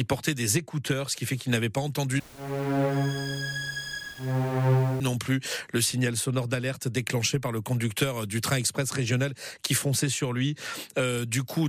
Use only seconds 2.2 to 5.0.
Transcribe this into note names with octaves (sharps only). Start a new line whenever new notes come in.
C#3
G#6
C3